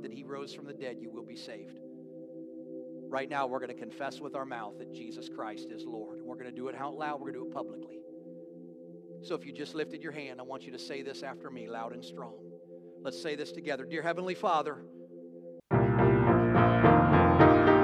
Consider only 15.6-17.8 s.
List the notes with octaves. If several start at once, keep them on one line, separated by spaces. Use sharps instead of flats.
C2 A#2 G3
C2 A#2 G3
A#1 A#2 F3
A#1 A#2 F3
F1 F2 D#3 A#3 F4
F1 F2 D#3 A#3 F4
A#1 A#2 A#3 D#4 G4
D#4 G4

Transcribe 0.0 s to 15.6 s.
that He rose from the dead, you will be saved. Right now, we're going to confess with our mouth that Jesus Christ is Lord. And we're going to do it out loud, we're going to do it publicly. So if you just lifted your hand, I want you to say this after me, loud and strong. Let's say this together. Dear Heavenly Father,